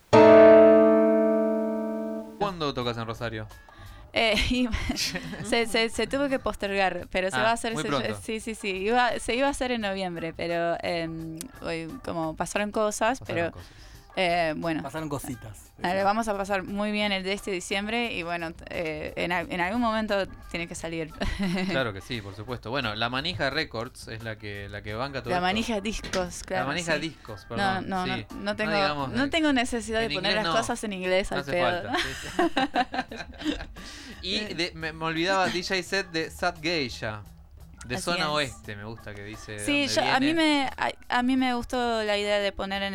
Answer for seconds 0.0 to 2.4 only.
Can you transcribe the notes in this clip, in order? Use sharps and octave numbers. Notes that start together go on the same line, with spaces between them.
A3 D4 D#4